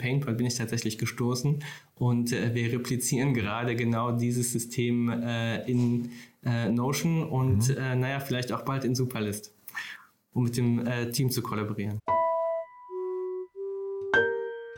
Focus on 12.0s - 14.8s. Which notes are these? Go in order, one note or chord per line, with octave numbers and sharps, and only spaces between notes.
E5 B5
F#4
G4
A#4 G6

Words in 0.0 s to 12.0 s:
Painpoint bin ich tatsächlich gestoßen und äh, wir replizieren gerade genau dieses System äh, in äh, Notion und mhm. Äh, naja, vielleicht auch bald in Superlist, um mit dem äh, Team zu kollaborieren.